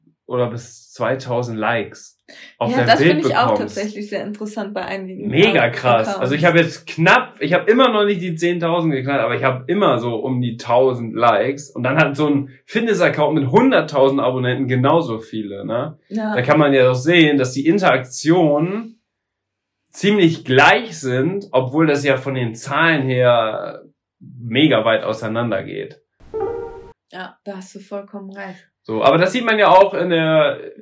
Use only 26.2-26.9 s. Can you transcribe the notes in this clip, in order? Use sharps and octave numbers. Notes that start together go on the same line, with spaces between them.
A4
G4
A#4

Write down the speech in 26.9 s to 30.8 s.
ja, da hast du vollkommen recht. So, aber das sieht man ja auch in der